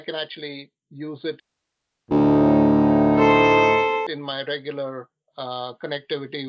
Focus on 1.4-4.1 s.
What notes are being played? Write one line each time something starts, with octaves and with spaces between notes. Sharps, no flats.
D2 A2 D#4
A4 C5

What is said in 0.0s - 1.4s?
can actually use it